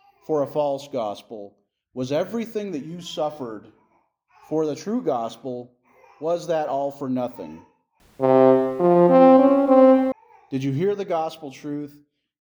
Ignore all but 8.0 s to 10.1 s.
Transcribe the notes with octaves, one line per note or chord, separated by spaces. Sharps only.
C3
F3
C4
C#4
C4